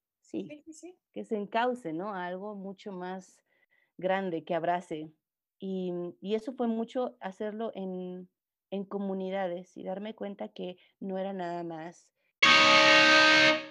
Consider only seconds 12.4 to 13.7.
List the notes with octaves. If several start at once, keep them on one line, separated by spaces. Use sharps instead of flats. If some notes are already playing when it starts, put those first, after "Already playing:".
D#4 C#5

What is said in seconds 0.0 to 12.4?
Sí, que se encauce, ¿no? algo mucho más grande, que abrace. Y, y eso fue mucho hacerlo en, en, comunidades y darme cuenta que no era nada más